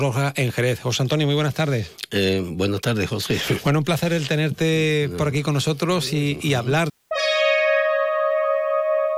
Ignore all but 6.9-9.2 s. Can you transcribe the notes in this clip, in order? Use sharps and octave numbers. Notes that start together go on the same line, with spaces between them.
C#5 D#5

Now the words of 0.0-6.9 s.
Roja en Jerez. José Antonio, muy buenas tardes. Eh, buenas tardes, José. Bueno, un placer el tenerte por aquí con nosotros y, y hablar